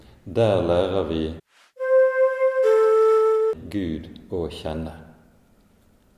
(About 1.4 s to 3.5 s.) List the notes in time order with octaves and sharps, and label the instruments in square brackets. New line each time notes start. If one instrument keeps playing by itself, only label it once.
[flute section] C5
[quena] A4